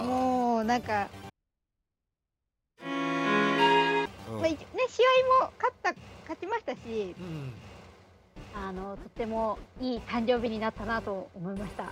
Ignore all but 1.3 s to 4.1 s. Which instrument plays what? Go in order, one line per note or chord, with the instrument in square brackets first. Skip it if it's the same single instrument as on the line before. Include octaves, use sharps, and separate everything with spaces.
[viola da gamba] E3 C#4 F4
[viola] G#3
[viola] G#4 [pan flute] A#5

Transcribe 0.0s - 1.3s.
もうなんか、